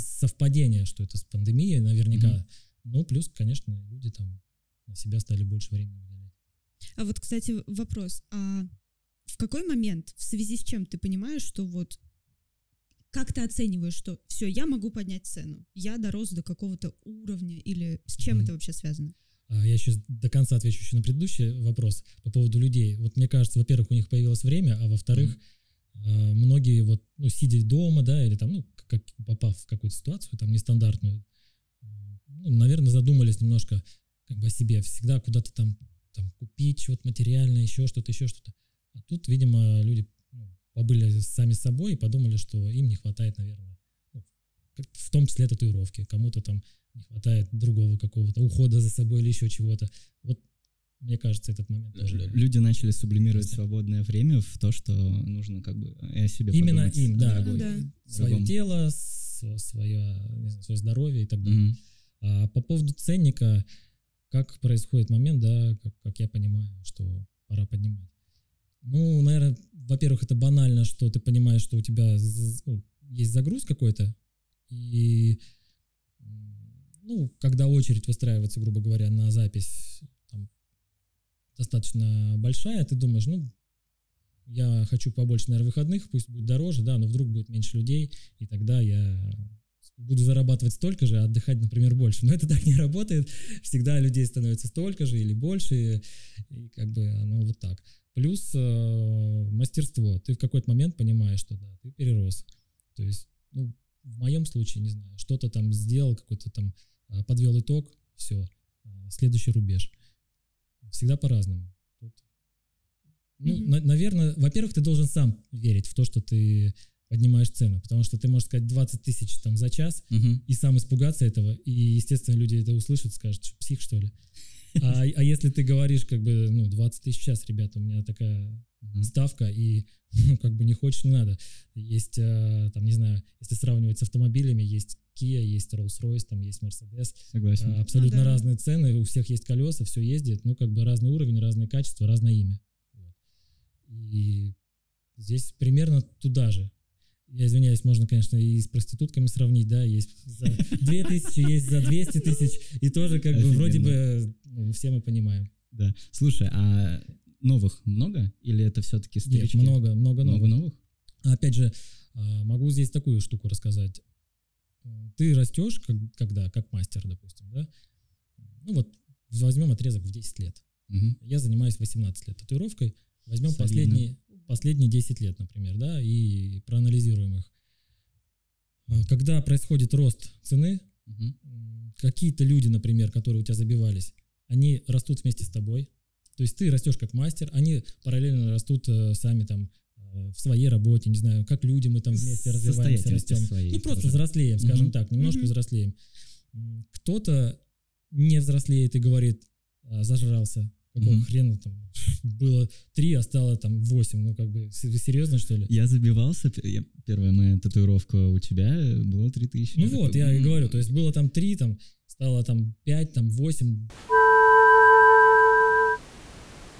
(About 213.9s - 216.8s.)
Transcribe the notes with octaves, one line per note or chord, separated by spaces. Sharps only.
A4 B5 G6